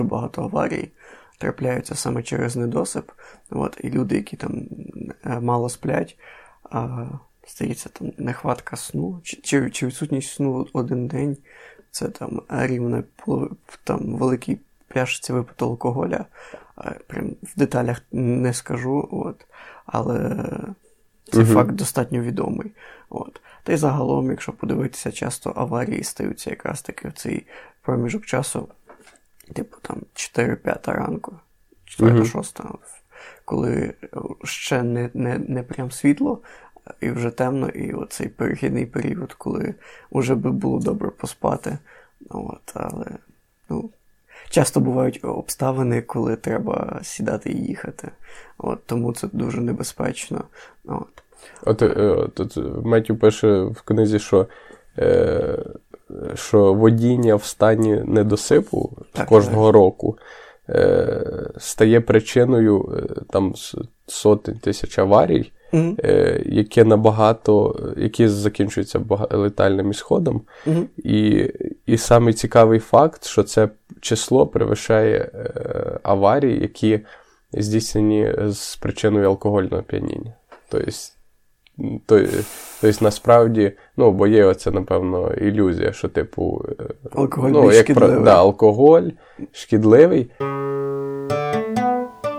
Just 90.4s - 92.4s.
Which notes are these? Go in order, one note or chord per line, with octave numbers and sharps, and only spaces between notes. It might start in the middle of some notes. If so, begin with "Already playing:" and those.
Already playing: C#3
D3
A3
B3
D4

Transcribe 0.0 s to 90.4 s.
багато аварій трапляються саме через недосип. От, І люди, які там е, мало сплять, а, стається там нехватка сну, чи, чи, чи відсутність сну один день, це там рівне там великій пляшці випиту алкоголя. Прям в деталях не скажу, от, але цей uh факт достатньо відомий. От. Та й загалом, якщо подивитися, часто аварії стаються якраз таки в цей проміжок часу, типу там 4-5 ранку, 4-6, uh коли ще не не, не прям світло, і вже темно, і оцей перехідний період, коли вже би було добре поспати. От, Але ну, часто бувають обставини, коли треба сідати і їхати. От, Тому це дуже небезпечно. От. От е, тут Меттю пише в книзі, що е, що водіння в стані недосипу так, кожного так. року е, стає причиною е, там сотень тисяч аварій, mm е, які набагато, які закінчуються летальним ісходом. mm І і самий цікавий факт, що це число перевищає е, аварії, які здійснені з причиною алкогольного п'яніння. Тобто Тобто, насправді, ну, бо є оця, напевно, ілюзія, що, типу, е, алкоголь ну, як шкідливий. Про, да, алкоголь шкідливий,